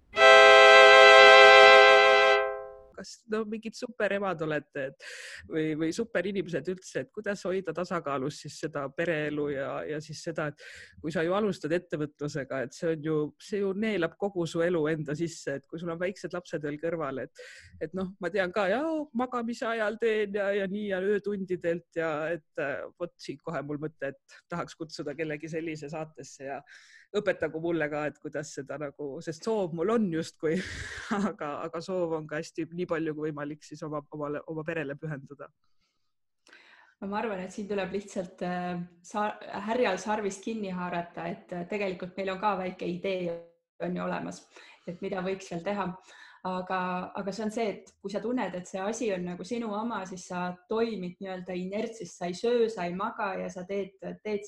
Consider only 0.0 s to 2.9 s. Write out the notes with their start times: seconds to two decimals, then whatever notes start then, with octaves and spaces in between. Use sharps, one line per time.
0.18 G#4 C5 E5 G5